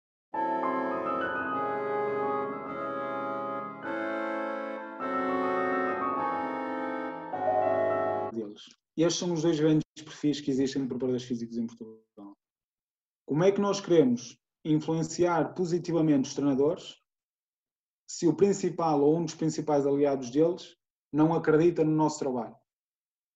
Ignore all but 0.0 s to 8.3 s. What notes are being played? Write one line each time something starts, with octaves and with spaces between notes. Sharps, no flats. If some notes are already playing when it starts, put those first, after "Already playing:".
F#3 C4 E4 A4 A5
C6
D#6
E6
F#6
D#6
C3 D#3 G#3 C#4 G#4
D#6
C#6
E6
C3 E3 G#3 C#4 G#4 E6
A3 C#4 E4 A4 C5 F#6
F#3 C4 F#4 A4 C5 E6
E6
C#6
D#6
E6
E6
D#6
C#6
E3 C4 D#4 A4 G#5
G#2 D#3 G#3 C#4 F#4 F#5
D#5
E5
E6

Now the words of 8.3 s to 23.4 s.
deles. E estes são os dois grandes perfis que existem de preparadores físicos em Portugal. Como é que nós queremos influenciar positivamente os treinadores se o principal ou um dos principais aliados deles não acredita no nosso trabalho.